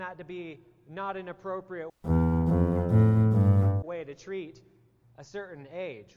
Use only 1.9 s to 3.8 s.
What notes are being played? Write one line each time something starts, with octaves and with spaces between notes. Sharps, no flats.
E2
F2
A2
G2